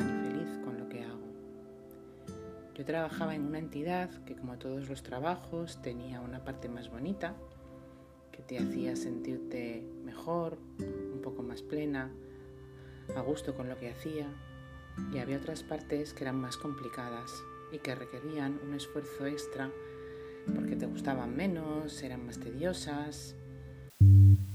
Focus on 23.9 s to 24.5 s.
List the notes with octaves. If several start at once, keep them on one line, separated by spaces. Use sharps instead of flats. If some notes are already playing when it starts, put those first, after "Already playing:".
G2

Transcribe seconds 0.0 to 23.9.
ni feliz con lo que hago. Yo trabajaba en una entidad que como todos los trabajos tenía una parte más bonita, que te hacía sentirte mejor, un poco más plena, a gusto con lo que hacía, y había otras partes que eran más complicadas y que requerían un esfuerzo extra porque te gustaban menos, eran más tediosas.